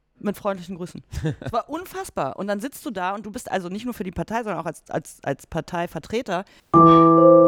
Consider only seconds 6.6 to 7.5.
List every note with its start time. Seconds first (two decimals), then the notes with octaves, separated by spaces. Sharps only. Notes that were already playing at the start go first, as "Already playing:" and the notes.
6.74 E3 D6
7.18 C5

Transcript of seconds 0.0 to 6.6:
Mit freundlichen Grüßen. Es war unfassbar. Und dann sitzt du da und du bist also nicht nur für die Partei, sondern auch als, als, als Parteivertreter.